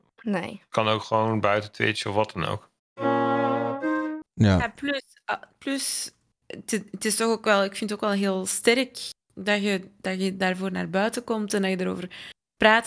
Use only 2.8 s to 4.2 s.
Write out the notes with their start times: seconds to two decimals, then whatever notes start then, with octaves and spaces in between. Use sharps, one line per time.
2.99 A#2 C#4
3.82 D#4 C5